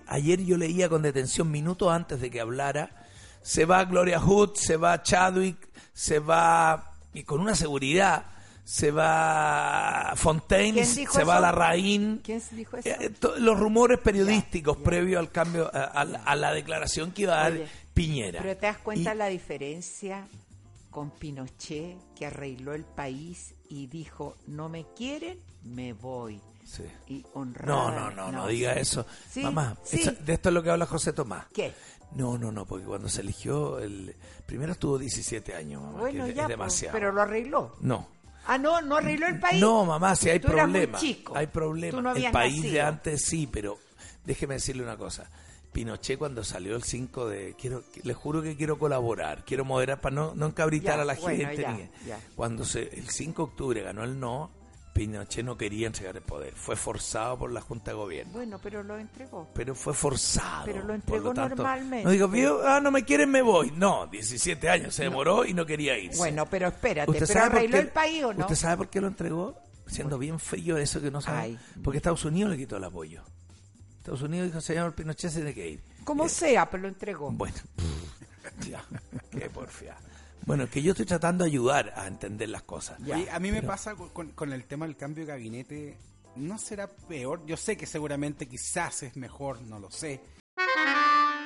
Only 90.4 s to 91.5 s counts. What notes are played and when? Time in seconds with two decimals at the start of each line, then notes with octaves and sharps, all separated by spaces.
90.58 F#4
90.67 C5
90.76 D#4
90.85 C#4
90.94 D4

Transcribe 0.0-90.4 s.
Ayer yo leía con detención minutos antes de que hablara, se va Gloria Hood, se va Chadwick, se va, y con una seguridad, se va Fontaine, ¿Quién dijo se va? Larraín. ¿Quién dijo eso? Eh, los rumores periodísticos previos al cambio, a, a la- a la declaración que iba a dar Oye, Piñera. Pero te das cuenta Y- la diferencia con Pinochet, que arregló el país y dijo, no me quieren, me voy. Sí. Y No, honrada. no, no, no, diga sí. eso. Sí, Mamá, eso- de esto es lo que habla José Tomás. ¿Qué? No, no, no, porque cuando se eligió, el primero estuvo 17 años, mamá, Bueno, que ya, es pues, demasiado. pero lo arregló. No. Ah, no, no arregló el país. No, mamá, si hay problemas. chico. Hay problemas. no el país de antes sí, pero déjeme decirle una cosa. Pinochet cuando salió el 5 de... quiero Le juro que quiero colaborar, quiero moderar para no, no encabritar Ya, a la bueno, gente. ya, ni- ya. Cuando se, el 5 de octubre ganó el no, Pinochet no quería entregar el poder. Fue forzado por la Junta de Gobierno. Bueno, pero lo entregó. Pero fue forzado. Pero lo entregó tanto, normalmente. No digo, "Vio, ah, no me quieren, me voy. No, 17 años, se demoró y no quería irse. Bueno, pero espérate, ¿Usted ¿pero arregló qué- el país o no? ¿Usted sabe por qué lo entregó? Siendo bien feo eso que no sabe. Ay. Porque Estados Unidos le quitó el apoyo. Estados Unidos dijo, señor Pinochet se tiene que ir. Como Eh, sea, pero lo entregó. Bueno, ya, qué porfia. Bueno, es que yo estoy tratando de ayudar a entender las cosas. Oye, a mí me pasa con, el tema del cambio de gabinete. ¿No será peor? Yo sé que seguramente quizás es mejor, no lo sé,